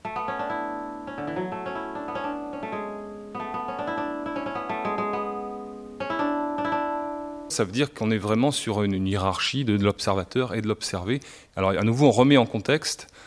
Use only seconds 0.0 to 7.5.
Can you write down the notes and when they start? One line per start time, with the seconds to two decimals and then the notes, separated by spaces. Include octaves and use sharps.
0.05 A3
0.16 B3
0.28 C#4
0.39 D4
0.50 E4
1.07 C#4
1.18 D3
1.27 E3
1.36 F#3
1.52 A3
1.66 C#4
1.75 E4
1.95 D4
2.08 B3
2.15 C#4
2.24 D4
2.53 C#4
2.63 A3
2.72 G#3
3.35 B3
3.40 A3
3.54 B3
3.68 C#4
3.79 D4
3.87 E4
3.97 D4
4.26 E4
4.36 C#4
4.46 C#4
4.55 B3
4.69 A3
4.85 G#3
4.98 G#3
5.13 B3
6.00 C#4
6.10 E4
6.19 D4
6.58 D4
6.65 E4
6.72 D4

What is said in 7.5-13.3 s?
Ça veut dire qu'on est vraiment sur une, hiérarchie de, l'observateur et de l'observé. Alors, à nouveau, on remet en contexte.